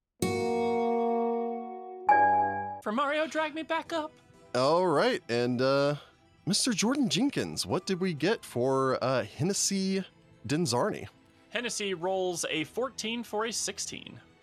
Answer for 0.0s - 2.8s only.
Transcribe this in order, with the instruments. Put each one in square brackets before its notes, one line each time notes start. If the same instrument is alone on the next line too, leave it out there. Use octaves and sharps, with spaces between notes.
[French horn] A#3 [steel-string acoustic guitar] F#4
[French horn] G2 [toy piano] D5 G#5